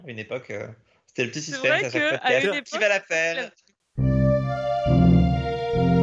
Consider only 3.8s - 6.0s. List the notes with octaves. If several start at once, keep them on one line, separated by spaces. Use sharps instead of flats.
C2 C3 G3 D5
F5
D2 C3 F3
A#4
F1 F2 C3